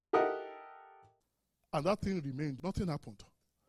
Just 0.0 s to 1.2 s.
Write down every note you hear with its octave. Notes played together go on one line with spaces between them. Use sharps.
G4 A4 A#4 D#5 E5 F#5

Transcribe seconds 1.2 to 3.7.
And that thing remained. Nothing happened.